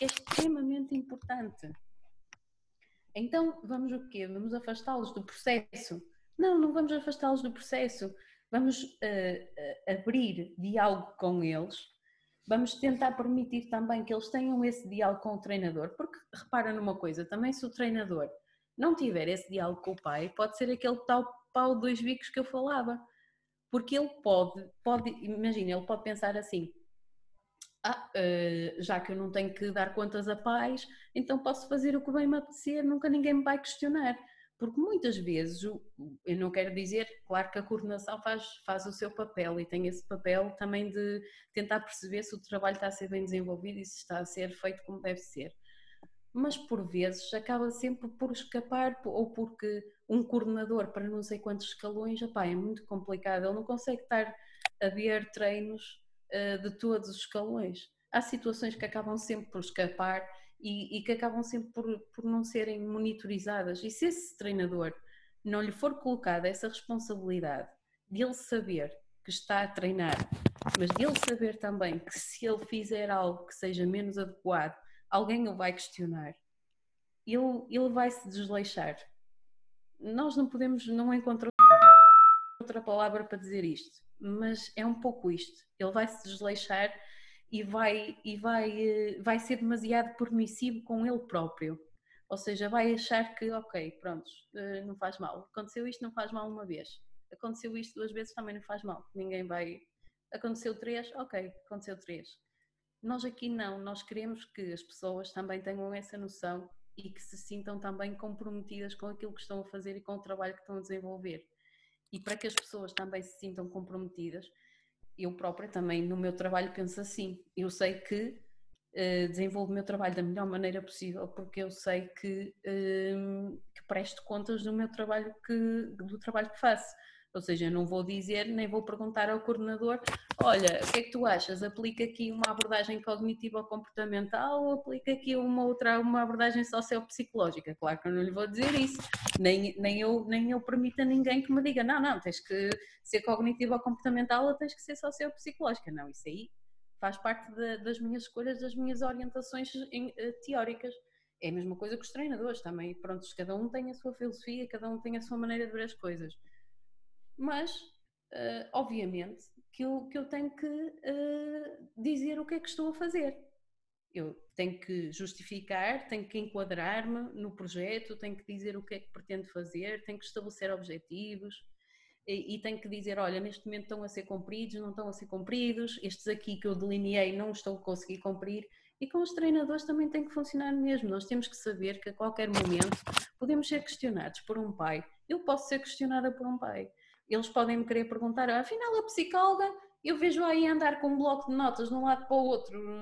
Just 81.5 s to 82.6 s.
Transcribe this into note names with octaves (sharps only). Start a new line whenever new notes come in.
D#6
E5
E6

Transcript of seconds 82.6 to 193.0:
outra palavra para dizer isto, mas é um pouco isto. Ele vai se desleixar e vai, e vai, eh, vai ser demasiado permissivo com ele próprio. Ou seja, vai achar que, ok, pronto, eh, não faz mal. Aconteceu isto, não faz mal uma vez. Aconteceu isto duas vezes, também não faz mal. Ninguém vai. Aconteceu três, ok, aconteceu três. Nós aqui não, nós queremos que as pessoas também tenham essa noção e que se sintam também comprometidas com aquilo que estão a fazer e com o trabalho que estão a desenvolver. E para que as pessoas também se sintam comprometidas, eu própria também no meu trabalho penso assim. Eu sei que uh, desenvolvo o meu trabalho da melhor maneira possível porque eu sei que, uh, que presto contas do meu trabalho que, do trabalho que faço. Ou seja, não vou dizer, nem vou perguntar ao coordenador: olha, o que é que tu achas? Aplica aqui uma abordagem cognitiva comportamental ou aplica aqui uma outra uma abordagem sociopsicológica? Claro que eu não lhe vou dizer isso, nem, nem, eu, nem eu permito a ninguém que me diga: não, não, tens que ser cognitiva comportamental ou tens que ser sociopsicológica. Não, isso aí faz parte de, das minhas escolhas, das minhas orientações em, uh, teóricas. É a mesma coisa que os treinadores também. Pronto, cada um tem a sua filosofia, cada um tem a sua maneira de ver as coisas mas uh, obviamente que eu, que eu tenho que uh, dizer o que é que estou a fazer. Eu tenho que justificar, tenho que enquadrar-me no projeto, tenho que dizer o que é que pretendo fazer, tenho que estabelecer objetivos e, e tenho que dizer: olha, neste momento estão a ser cumpridos, não estão a ser cumpridos, estes aqui que eu delineei não estou a conseguir cumprir. E com os treinadores também tem que funcionar mesmo. Nós temos que saber que a qualquer momento podemos ser questionados por um pai. Eu posso ser questionada por um pai eles podem me querer perguntar, afinal a psicóloga, eu vejo aí andar com um bloco de notas de um lado para o outro